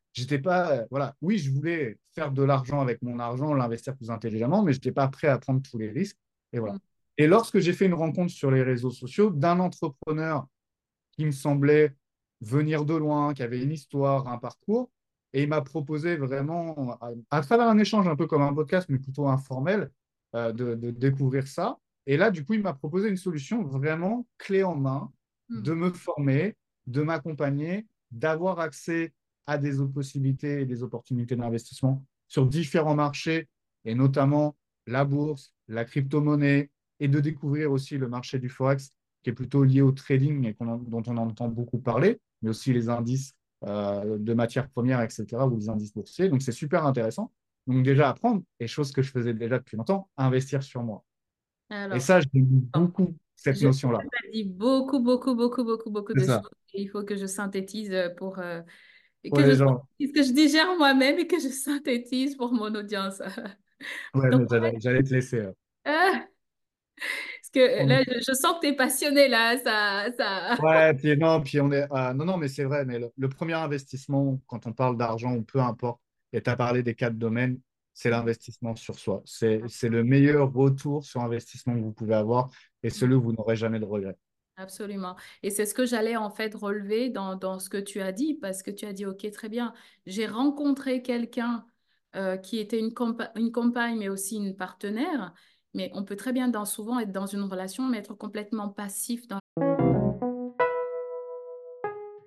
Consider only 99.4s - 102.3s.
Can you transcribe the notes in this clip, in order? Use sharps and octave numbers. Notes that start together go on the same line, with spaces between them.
E3 C#4
C#2 C3 E3 B3 F5
C2 F#3 G#3
B3
B4 E5 B5
G#4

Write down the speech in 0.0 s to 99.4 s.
j'étais pas, euh, voilà, oui, je voulais faire de l'argent avec mon argent, l'investir plus intelligemment, mais je n'étais pas prêt à prendre tous les risques. Et voilà. Mm, Et lorsque j'ai fait une rencontre sur les réseaux sociaux d'un entrepreneur qui me semblait venir de loin, qui avait une histoire, un parcours. Et il m'a proposé vraiment, à, à travers un échange un peu comme un podcast, mais plutôt informel, euh, de, de découvrir ça. Et là, du coup, il m'a proposé une solution vraiment clé en main mm, de me former, de m'accompagner, d'avoir accès à des possibilités et des opportunités d'investissement sur différents marchés, et notamment la bourse, la crypto-monnaie, et de découvrir aussi le marché du Forex, qui est plutôt lié au trading et dont on entend beaucoup parler, mais aussi les indices euh, de matières premières, etc., ou les indices boursiers. Donc, c'est super intéressant. Donc, déjà apprendre, et chose que je faisais déjà depuis longtemps, investir sur moi. Et ça, j'aime beaucoup cette je notion-là. t'ai dit beaucoup, beaucoup, beaucoup, beaucoup, beaucoup de choses. ça. Et il faut que je synthétise euh, pour euh, et que je que je digère moi-même et que je synthétise pour mon audience. Ouais, j'allais te laisser. euh. ah, parce que là, je, je sens que tu es passionné là. Ça, ça... Ouais, puis non, puis on est. ah, non, non, mais c'est vrai, mais le, le premier investissement, quand on parle d'argent ou peu importe, et tu as parlé des quatre domaines, c'est l'investissement sur soi. C'est, c'est le meilleur retour sur investissement que vous pouvez avoir et celui où vous n'aurez jamais de regrets. Absolument. Et c'est ce que j'allais en fait relever dans, dans ce que tu as dit, parce que tu as dit, OK, très bien, j'ai rencontré quelqu'un euh, qui était une, compa- une compagne, mais aussi une partenaire, mais on peut très bien dans, souvent être dans une relation, mais être complètement passif dans